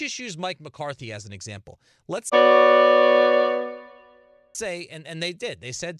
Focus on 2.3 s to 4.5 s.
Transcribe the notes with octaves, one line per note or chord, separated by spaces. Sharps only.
B3 F#4 C#5 D5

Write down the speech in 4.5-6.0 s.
say, and, and they did, they said